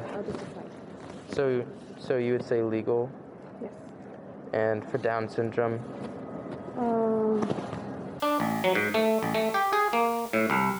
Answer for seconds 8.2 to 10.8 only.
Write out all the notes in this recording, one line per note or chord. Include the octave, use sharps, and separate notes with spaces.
D4
A1
F#3
G#2
A3
A1
A3
G4
G#4
A#3
A2
C2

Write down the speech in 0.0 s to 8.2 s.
I'll just decide. So, so you would say legal, Yes. And for Down syndrome, Um,